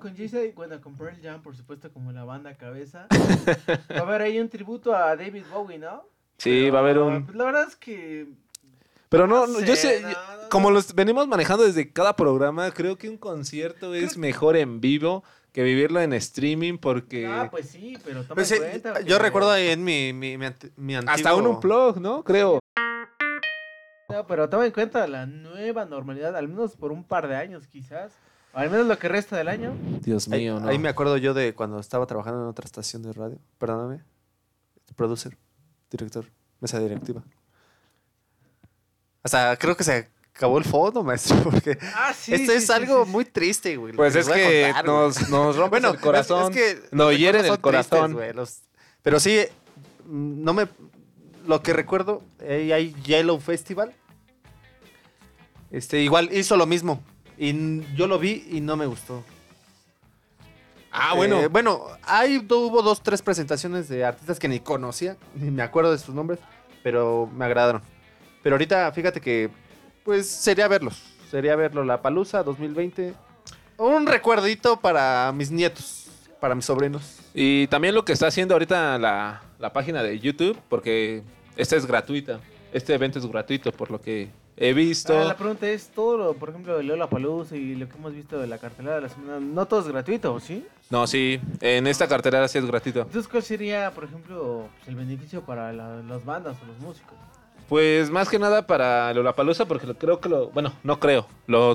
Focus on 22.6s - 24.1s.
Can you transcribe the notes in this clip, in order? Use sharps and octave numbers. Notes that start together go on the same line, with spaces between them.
A#3
D4
D#5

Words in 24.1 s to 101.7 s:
Sí, no, pero toma en cuenta la nueva normalidad, al menos por un par de años, quizás. O al menos lo que resta del año. Dios Ahí, mío, ¿no? ahí me acuerdo yo de cuando estaba trabajando en otra estación de radio. Perdóname. Producer, director, mesa directiva. O sea, creo que se acabó el fondo, maestro, porque Ah, sí. esto sí, es sí, algo sí, muy triste, güey. Pues es que contar, nos, nos rompes Bueno, el corazón. es, es que nos hieren el tristes, corazón. güey, los- pero sí, no me... Lo que recuerdo, eh, hay Yellow Festival. Este, igual hizo lo mismo. Y yo lo vi y no me gustó. ah, Eh, bueno. bueno, ahí hubo dos, tres presentaciones de artistas que ni conocía, ni me acuerdo de sus nombres, pero me agradaron. Pero ahorita, fíjate que, pues, sería verlos. Sería verlo la Palusa 2020. Un recuerdito para mis nietos, para mis sobrinos. Y también lo que está haciendo ahorita la, la página de YouTube, porque esta es gratuita. Este evento es gratuito, por lo que he visto. Ah, la pregunta es, todo lo, por ejemplo, de Lola Palusa y lo que hemos visto de la cartelera de la semana, no todo es gratuito, ¿sí? No, sí, en esta cartera sí es gratuito. Entonces, ¿cuál sería, por ejemplo, pues, el beneficio para la- las bandas o los músicos? Pues más que nada para Lollapalooza, porque lo- creo que lo, bueno, no creo, lo